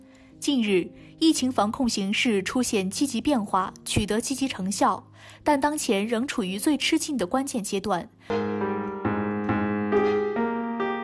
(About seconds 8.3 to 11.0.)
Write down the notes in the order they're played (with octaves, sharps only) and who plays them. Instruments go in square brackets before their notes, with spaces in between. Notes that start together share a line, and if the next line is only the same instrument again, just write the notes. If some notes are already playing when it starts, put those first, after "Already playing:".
Already playing: [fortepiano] G#2 [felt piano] A#4
[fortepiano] G3
G#2
G#2
[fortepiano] G4 [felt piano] G#4
[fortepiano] A#3
G4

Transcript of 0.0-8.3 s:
近日，疫情防控形势出现积极变化，取得积极成效，但当前仍处于最吃劲的关键阶段。